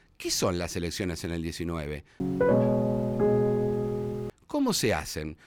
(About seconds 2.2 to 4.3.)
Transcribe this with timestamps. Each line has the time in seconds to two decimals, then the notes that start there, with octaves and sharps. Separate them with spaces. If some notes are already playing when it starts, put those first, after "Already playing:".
Already playing: C#3 F#3
2.41 B4
2.48 B2 G#3 C#5
3.20 B2 G#3 G#4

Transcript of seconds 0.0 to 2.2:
¿Qué son las elecciones en el XIX?